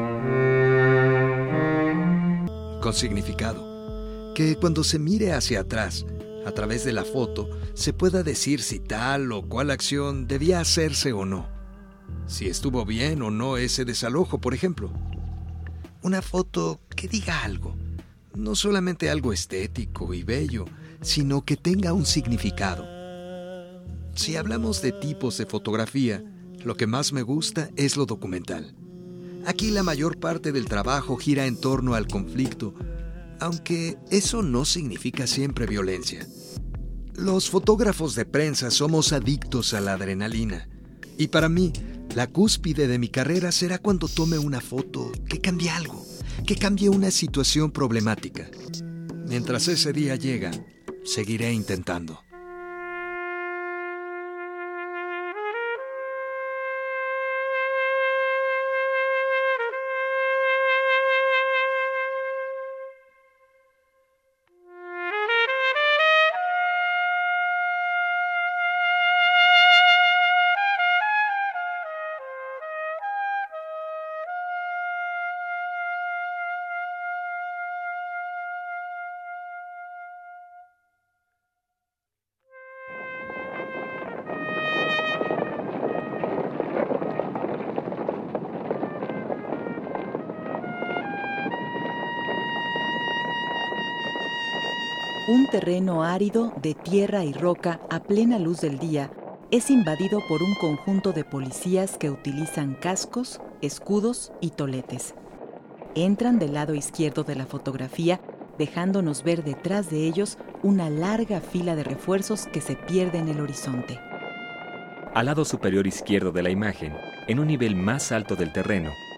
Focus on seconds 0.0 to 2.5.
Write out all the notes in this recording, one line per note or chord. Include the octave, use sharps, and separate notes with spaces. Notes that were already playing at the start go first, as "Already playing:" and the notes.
Already playing: A#2
C3
D#3
F3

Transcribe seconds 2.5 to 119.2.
con significado, que cuando se mire hacia atrás, a través de la foto, se pueda decir si tal o cual acción debía hacerse o no, si estuvo bien o no ese desalojo, por ejemplo. Una foto que diga algo, no solamente algo estético y bello, sino que tenga un significado. Si hablamos de tipos de fotografía, lo que más me gusta es lo documental. Aquí la mayor parte del trabajo gira en torno al conflicto, aunque eso no significa siempre violencia. Los fotógrafos de prensa somos adictos a la adrenalina, y para mí, la cúspide de mi carrera será cuando tome una foto que cambie algo, que cambie una situación problemática. Mientras ese día llega, seguiré intentando. Un terreno árido de tierra y roca a plena luz del día es invadido por un conjunto de policías que utilizan cascos, escudos y toletes. Entran del lado izquierdo de la fotografía, dejándonos ver detrás de ellos una larga fila de refuerzos que se pierde en el horizonte. Al lado superior izquierdo de la imagen, en un nivel más alto del terreno,